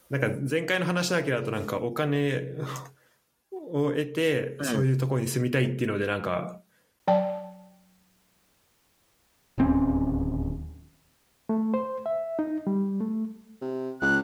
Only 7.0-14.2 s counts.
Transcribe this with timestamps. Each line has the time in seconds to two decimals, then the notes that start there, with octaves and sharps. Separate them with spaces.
7.08 F#3 D5 G5 A5
9.58 D1 D#2 C4 C#4
11.49 A3
11.74 C5
12.06 E5
12.39 D#4
12.67 G3
13.01 A3
13.61 C3
14.01 C#2 F#6